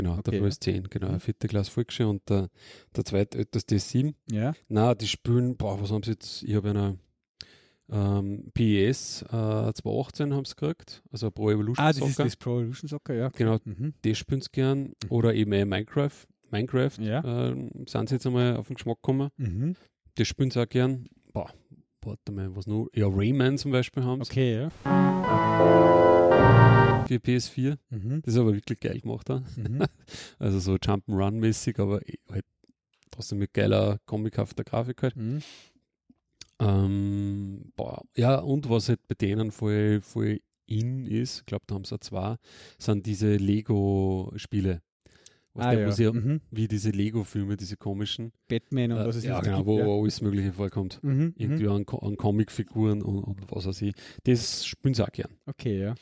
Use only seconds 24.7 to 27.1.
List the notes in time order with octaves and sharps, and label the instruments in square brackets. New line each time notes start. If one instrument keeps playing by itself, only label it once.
[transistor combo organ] C#3 [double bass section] F#3
[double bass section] A2 E3 [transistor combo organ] B4
[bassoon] F2
[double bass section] A#1 G2 C#3 [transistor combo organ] G4 A#4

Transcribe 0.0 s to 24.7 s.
Genau, okay, der ja. ist 10, genau. Mhm. Vierte Klasse Volksschule und der, der zweitälteste ist 7. Ja. Na, die spielen, boah, was haben sie jetzt? Ich habe eine ähm, PES äh, 2018 haben sie gekriegt, also Pro Evolution ah, Soccer. Ah, das ist das Pro Evolution Soccer, ja. Genau, mhm. das spielen sie gern. Mhm. Oder eben äh, Minecraft. Minecraft ja. äh, sind sie jetzt einmal auf den Geschmack gekommen. Mhm. Das spielen sie auch gern. Boah, warte mal, was noch? Ja, Rayman zum Beispiel haben sie okay, ja.